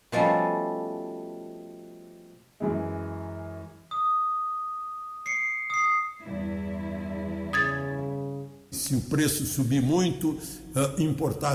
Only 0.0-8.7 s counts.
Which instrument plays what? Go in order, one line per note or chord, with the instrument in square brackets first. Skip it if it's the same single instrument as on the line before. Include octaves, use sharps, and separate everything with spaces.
[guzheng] B2 F3 G3 A3 C#4
[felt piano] F#2 E3 G#3
[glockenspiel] D#6
C7 C#7
D#6 C7
[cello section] E2 G2 E4
[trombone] C#3 [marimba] D#6 G#6 A6